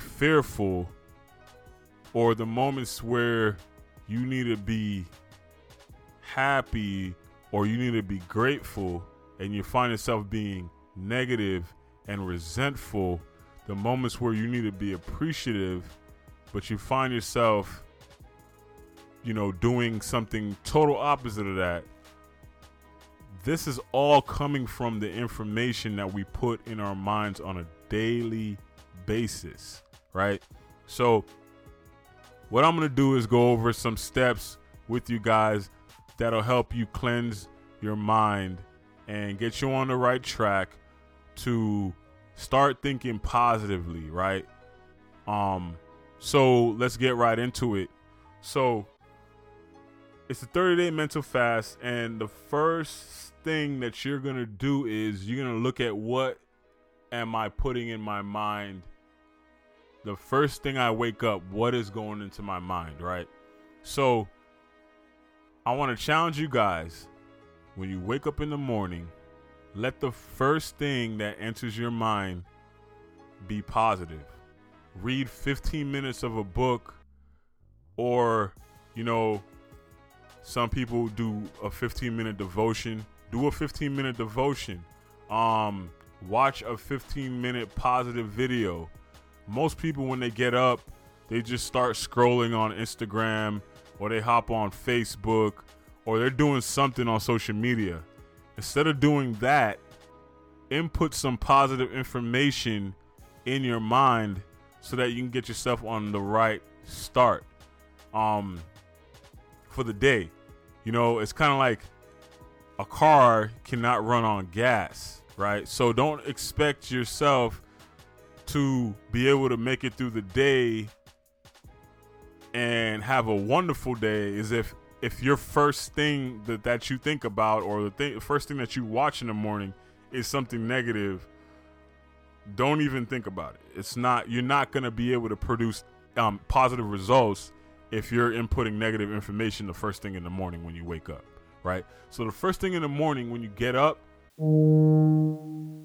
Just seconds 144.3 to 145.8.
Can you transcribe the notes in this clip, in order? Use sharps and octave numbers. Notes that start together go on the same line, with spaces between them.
D#3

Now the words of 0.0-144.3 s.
fearful, or the moments where you need to be happy or you need to be grateful and you find yourself being negative and resentful, the moments where you need to be appreciative, but you find yourself, you know, doing something total opposite of that. This is all coming from the information that we put in our minds on a daily basis, right? So, what I'm going to do is go over some steps with you guys that'll help you cleanse your mind and get you on the right track to start thinking positively, right? Um so let's get right into it. So it's a 30 day mental fast and the first thing that you're going to do is you're going to look at what am I putting in my mind? The first thing I wake up, what is going into my mind, right? So I want to challenge you guys when you wake up in the morning, let the first thing that enters your mind be positive. Read 15 minutes of a book, or, you know, some people do a 15 minute devotion. Do a 15 minute devotion. Um, watch a 15 minute positive video. Most people, when they get up, they just start scrolling on Instagram or they hop on Facebook or they're doing something on social media. Instead of doing that, input some positive information in your mind so that you can get yourself on the right start um for the day. You know, it's kind of like a car cannot run on gas, right? So don't expect yourself to be able to make it through the day and have a wonderful day is if if your first thing that, that you think about or the thing, first thing that you watch in the morning is something negative, don't even think about it. It's not you're not going to be able to produce um, positive results if you're inputting negative information the first thing in the morning when you wake up, right? So the first thing in the morning when you get up,